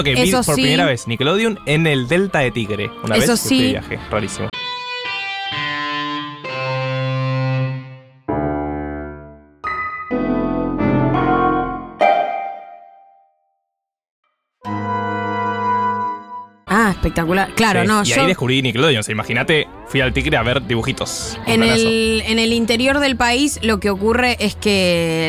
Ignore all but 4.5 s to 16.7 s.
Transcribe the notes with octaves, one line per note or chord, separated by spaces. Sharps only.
B4
G4
D3
C3 C5
D2
D#6 B6
F1 A3 B3
A2 C3 G#3 D4
D#3 F4 F#5 C#6
D#5 F5 G5
G#2 A#3 B4 B5